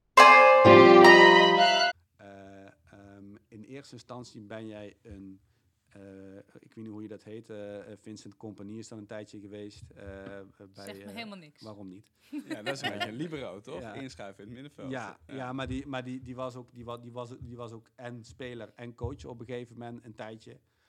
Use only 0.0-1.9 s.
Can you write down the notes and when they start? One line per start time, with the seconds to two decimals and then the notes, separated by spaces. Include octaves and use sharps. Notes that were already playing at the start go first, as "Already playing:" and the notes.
0.17 C5 D5 G#5
0.65 F3 G3 C4 F4 G4
1.04 D#5 A#5 B5
1.55 E5 F5 F#6